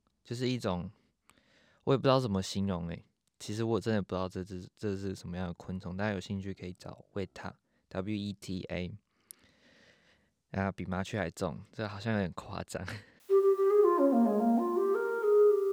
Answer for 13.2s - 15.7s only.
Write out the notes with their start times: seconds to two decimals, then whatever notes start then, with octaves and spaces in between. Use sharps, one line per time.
13.29 G4
13.42 G4
13.57 G4
13.70 G#4
13.84 F4
13.98 C#4
14.12 A#3
14.26 G#3
14.40 A#3
14.58 F4
14.77 G4
14.95 A#4
15.23 G#4
15.51 G4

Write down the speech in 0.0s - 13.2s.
就是一种我也不知道怎么形容诶、其实我真的不知道这只这是什么样的昆虫，大家有兴趣可以找维塔 W E T A，啊，比麻雀还重，这好像有点夸张，